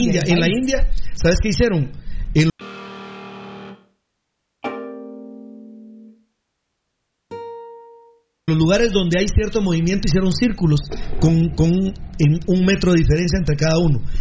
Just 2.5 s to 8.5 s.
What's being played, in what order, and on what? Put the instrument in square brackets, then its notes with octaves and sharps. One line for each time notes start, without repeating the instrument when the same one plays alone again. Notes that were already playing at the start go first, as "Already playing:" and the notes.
[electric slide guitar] G3 A#3
[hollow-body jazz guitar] A3 C4 G4 A#4 D5 G5
[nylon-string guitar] A#4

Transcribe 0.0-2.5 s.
India. En la. India, ¿sabes qué hicieron? En